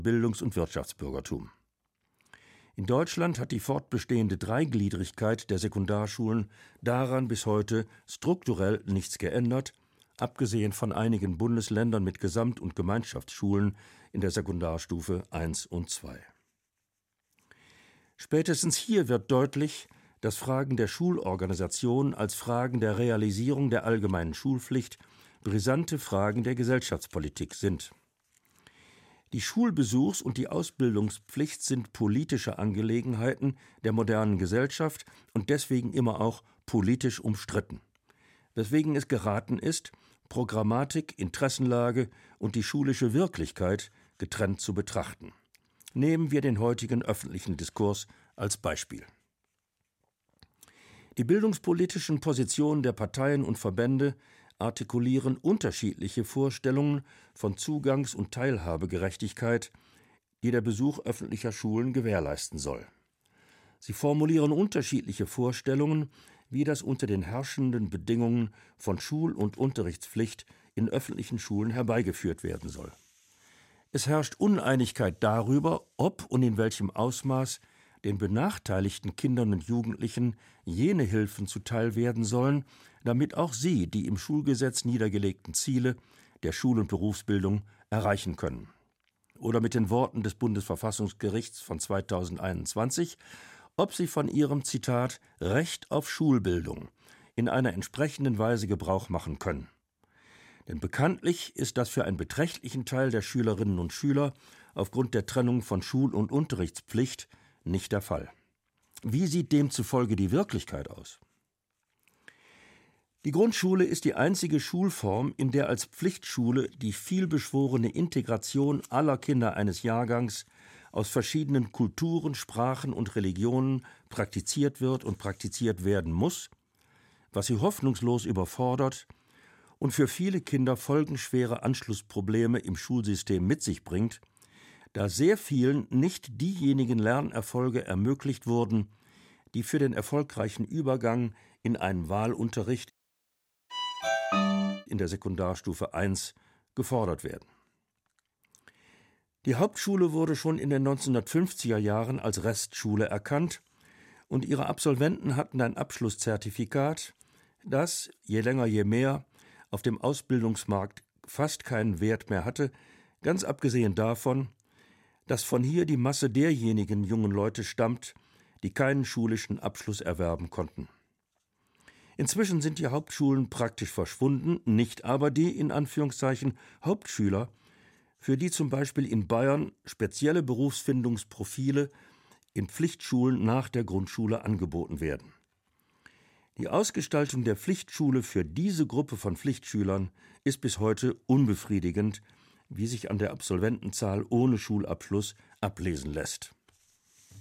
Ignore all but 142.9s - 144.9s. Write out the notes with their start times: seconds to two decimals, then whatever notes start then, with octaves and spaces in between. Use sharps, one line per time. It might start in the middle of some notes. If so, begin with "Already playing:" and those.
143.71 B5
144.02 C#5 E5 G5 D6
144.32 G2 D5 D#6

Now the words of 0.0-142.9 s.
Bildungs- und Wirtschaftsbürgertum. In Deutschland hat die fortbestehende Dreigliedrigkeit der Sekundarschulen daran bis heute strukturell nichts geändert, abgesehen von einigen Bundesländern mit Gesamt- und Gemeinschaftsschulen in der Sekundarstufe 1 und 2. Spätestens hier wird deutlich, dass Fragen der Schulorganisation als Fragen der Realisierung der allgemeinen Schulpflicht brisante Fragen der Gesellschaftspolitik sind. Die Schulbesuchs- und die Ausbildungspflicht sind politische Angelegenheiten der modernen Gesellschaft und deswegen immer auch politisch umstritten. Weswegen es geraten ist, Programmatik, Interessenlage und die schulische Wirklichkeit getrennt zu betrachten. Nehmen wir den heutigen öffentlichen Diskurs als Beispiel. Die bildungspolitischen Positionen der Parteien und Verbände artikulieren unterschiedliche Vorstellungen von Zugangs- und Teilhabegerechtigkeit, die der Besuch öffentlicher Schulen gewährleisten soll. Sie formulieren unterschiedliche Vorstellungen, wie das unter den herrschenden Bedingungen von Schul- und Unterrichtspflicht in öffentlichen Schulen herbeigeführt werden soll. Es herrscht Uneinigkeit darüber, ob und in welchem Ausmaß den benachteiligten Kindern und Jugendlichen jene Hilfen zuteil werden sollen, damit auch sie die im Schulgesetz niedergelegten Ziele der Schul- und Berufsbildung erreichen können. Oder mit den Worten des Bundesverfassungsgerichts von 2021, ob sie von ihrem Zitat Recht auf Schulbildung in einer entsprechenden Weise Gebrauch machen können. Denn bekanntlich ist das für einen beträchtlichen Teil der Schülerinnen und Schüler aufgrund der Trennung von Schul- und Unterrichtspflicht nicht der Fall. Wie sieht demzufolge die Wirklichkeit aus? Die Grundschule ist die einzige Schulform, in der als Pflichtschule die vielbeschworene Integration aller Kinder eines Jahrgangs aus verschiedenen Kulturen, Sprachen und Religionen praktiziert wird und praktiziert werden muss, was sie hoffnungslos überfordert und für viele Kinder folgenschwere Anschlussprobleme im Schulsystem mit sich bringt, da sehr vielen nicht diejenigen Lernerfolge ermöglicht wurden, die für den erfolgreichen Übergang in einen Wahlunterricht